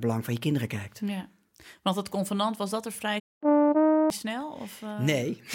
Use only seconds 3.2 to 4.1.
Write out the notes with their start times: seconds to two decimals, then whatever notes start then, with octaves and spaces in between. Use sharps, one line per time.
3.44 D4
3.75 D#4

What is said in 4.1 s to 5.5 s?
snel? Of, eh? Nee.